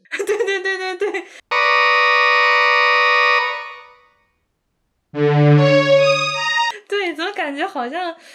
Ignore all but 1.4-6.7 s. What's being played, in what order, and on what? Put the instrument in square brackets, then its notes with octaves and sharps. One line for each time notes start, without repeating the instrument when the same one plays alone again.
[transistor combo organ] B4 D5 A#5 C#6 D#6
[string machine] D3
C#5
D#6
A#5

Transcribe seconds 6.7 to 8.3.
对，怎么感觉好像，